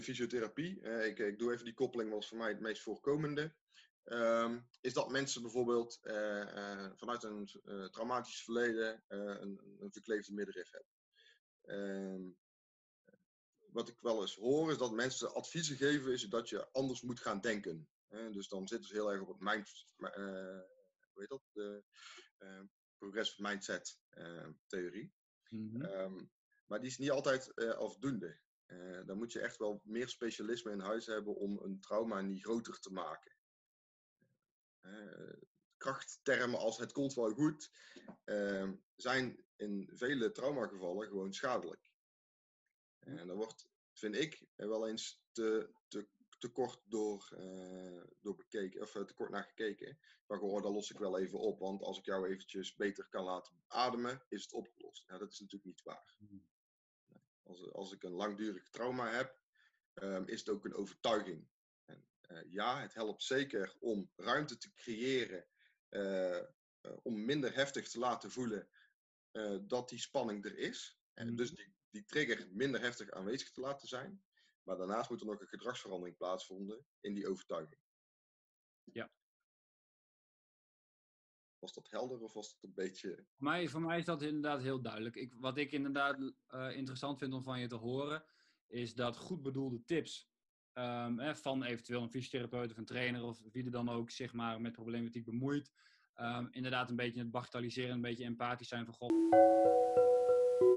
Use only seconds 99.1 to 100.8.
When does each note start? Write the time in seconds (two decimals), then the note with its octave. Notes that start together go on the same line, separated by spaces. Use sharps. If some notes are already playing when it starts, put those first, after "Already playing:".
Already playing: E4
99.32 C#5 F#5
99.65 B4
99.97 B4
100.29 B4
100.61 F#4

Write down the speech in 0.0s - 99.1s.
de fysiotherapie, ik, ik, doe even die koppeling, was voor mij het meest voorkomende, um, is dat mensen bijvoorbeeld uh, uh, vanuit een traumatisch verleden een, een verkleefde middenrif hebben. Um, wat ik wel eens hoor, is dat mensen adviezen geven, is dat je anders moet gaan denken. dus dan zitten ze heel erg op het mind, hoe heet dat? De progressive mindset theorie. Mm-hmm. Um, maar die is niet altijd uh, afdoende. Uh, dan moet je echt wel meer specialisme in huis hebben om een trauma niet groter te maken. Uh, krachttermen als het komt wel goed ehm, zijn in vele traumagevallen gewoon schadelijk. En daar wordt, vind ik, wel eens te, te, te kort door, door bekeken, of te kort naar gekeken. Maar gewoon, daar los ik wel even op, want als ik jou eventjes beter kan laten ademen, is het opgelost. Nou, dat is natuurlijk niet waar. Als, als ik een langdurig trauma heb, um, is het ook een overtuiging. En, uh, ja, het helpt zeker om ruimte te creëren, uh, uh, om minder heftig te laten voelen dat die spanning er is. En dus die, die trigger minder heftig aanwezig te laten zijn. Maar daarnaast moet er nog een gedragsverandering plaatsvinden in die overtuiging. Ja. Was dat helder of was dat een beetje. Voor mij, voor mij is dat inderdaad heel duidelijk. Ik, wat ik inderdaad uh, interessant vind om van je te horen, is dat goed bedoelde tips um, hè, van eventueel een fysiotherapeut of een trainer of wie er dan ook zich maar met problematiek bemoeit, Ehm, inderdaad, een beetje het bagatelliseren, een beetje empathisch zijn van goh,